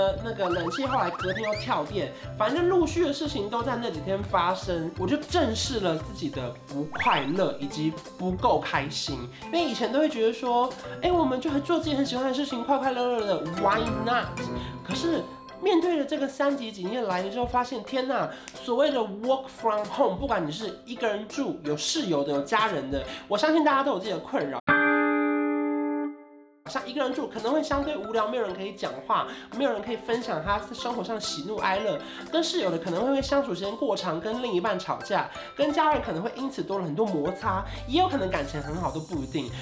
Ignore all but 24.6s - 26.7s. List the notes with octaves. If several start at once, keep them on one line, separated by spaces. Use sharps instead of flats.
D4 G#4 D6 G6